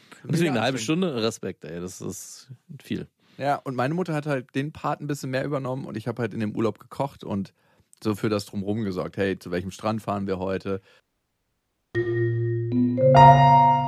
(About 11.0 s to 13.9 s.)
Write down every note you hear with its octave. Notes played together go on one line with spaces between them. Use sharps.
A#2 F4 A#6
B3
C#3 C5
C#3 F5 A#5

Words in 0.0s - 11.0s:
Und deswegen eine halbe. Stunde, Respekt, ey, das ist viel. Ja, und meine Mutter hat halt den Part ein bisschen mehr übernommen und ich habe halt in dem Urlaub gekocht und so für das drumherum gesorgt. Hey, zu welchem Strand fahren wir heute?